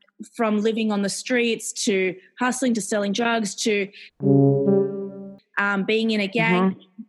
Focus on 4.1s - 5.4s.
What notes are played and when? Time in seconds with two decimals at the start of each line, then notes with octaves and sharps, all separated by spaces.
4.23 C#3 G3
4.66 G3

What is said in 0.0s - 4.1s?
from living on the streets to hustling to selling drugs to